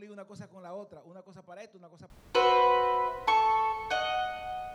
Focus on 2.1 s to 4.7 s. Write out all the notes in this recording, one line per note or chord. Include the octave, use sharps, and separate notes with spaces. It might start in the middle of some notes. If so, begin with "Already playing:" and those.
F#4 B4 C5 E5
A4 C#6
D#5 F#5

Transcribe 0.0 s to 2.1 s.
ligue una cosa con la otra, una cosa para esto, una cosa